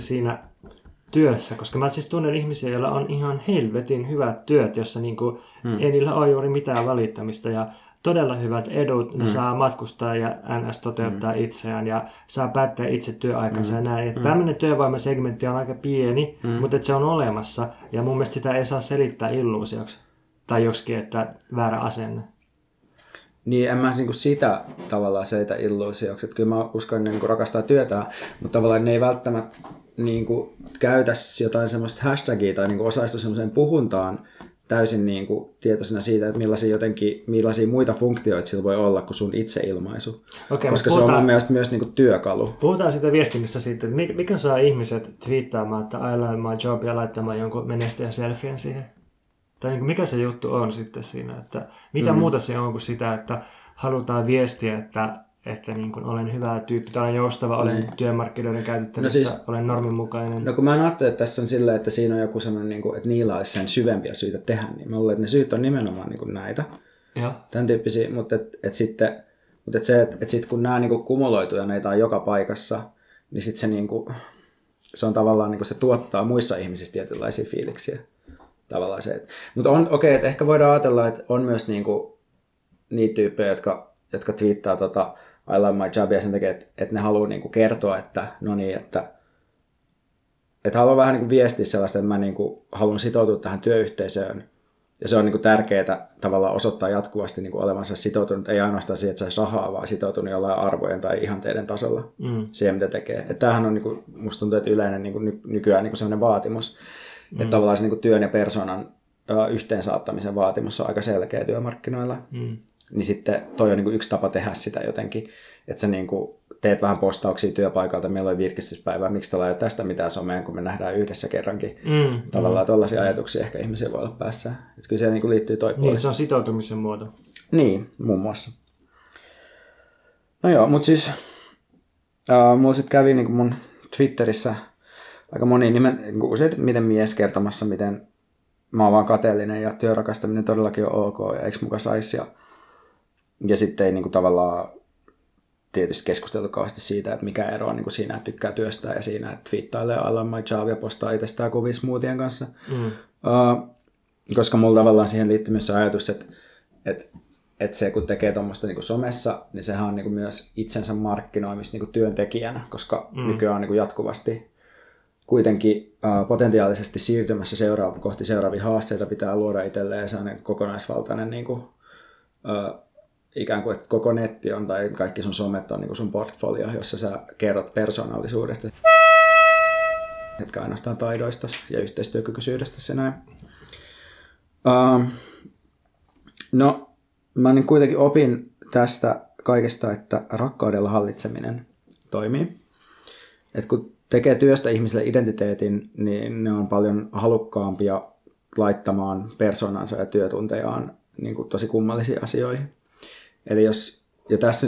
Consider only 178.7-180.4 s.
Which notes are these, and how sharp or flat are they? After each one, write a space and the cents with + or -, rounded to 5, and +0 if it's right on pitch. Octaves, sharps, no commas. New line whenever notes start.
E5 -25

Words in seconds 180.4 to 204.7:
etkä ainoastaan taidoista ja yhteistyökykyisyydestä ja näin. No, mä niin kuitenkin opin tästä kaikesta, että rakkaudella hallitseminen toimii. Et kun tekee työstä ihmisille identiteetin, niin ne on paljon halukkaampia laittamaan persoonansa ja työtuntejaan niin kuin tosi kummallisiin asioihin. Eli jos, ja tässä